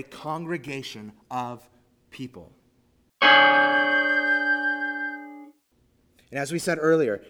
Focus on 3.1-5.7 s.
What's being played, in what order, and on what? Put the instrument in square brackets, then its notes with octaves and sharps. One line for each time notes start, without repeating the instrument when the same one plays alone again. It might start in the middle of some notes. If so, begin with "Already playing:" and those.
[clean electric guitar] D4 G#4 C#5 [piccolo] G6